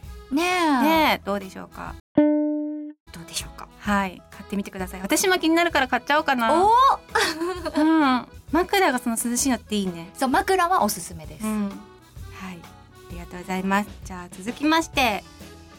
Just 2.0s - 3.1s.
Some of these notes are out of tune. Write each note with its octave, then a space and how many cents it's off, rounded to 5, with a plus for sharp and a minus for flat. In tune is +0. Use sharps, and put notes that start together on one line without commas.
D4 +35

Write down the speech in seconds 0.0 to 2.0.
ねえ。ねえ。どうでしょうか？